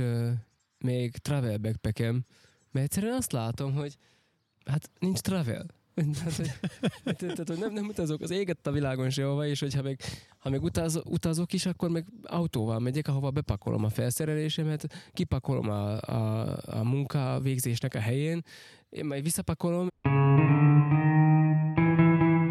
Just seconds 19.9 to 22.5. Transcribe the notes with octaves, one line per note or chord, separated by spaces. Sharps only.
C#3
D#3
D3
D#3
E3
E3
E3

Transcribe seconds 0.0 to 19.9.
uh, még travel backpackem, mert egyszerűen azt látom, hogy hát nincs travel. Tehát, hogy, tehát, hogy nem, nem utazok, az égett a világon sehova, és hogyha meg, ha meg utaz, utazok is, akkor meg autóval megyek, ahova bepakolom a felszerelésemet, kipakolom a, a, a munka végzésnek a helyén, én majd visszapakolom,